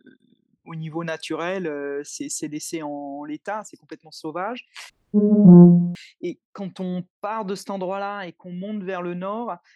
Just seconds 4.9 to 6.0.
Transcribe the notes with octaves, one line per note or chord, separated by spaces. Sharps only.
G#3
G#3
F3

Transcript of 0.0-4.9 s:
au niveau naturel, c'est laissé en l'état, c'est complètement sauvage.